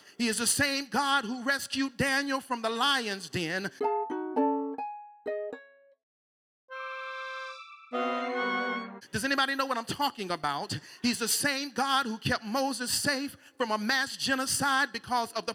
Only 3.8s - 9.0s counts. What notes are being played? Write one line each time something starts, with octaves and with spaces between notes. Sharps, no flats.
G#4 F5 A5
D#4 F#4
C#4 A4 D5 A5
G#5
G#4 D#5
C#5
C5 D6 E6
B3 C4 F#4 D#5 F5 C7
G3 A#3 F#5 C#6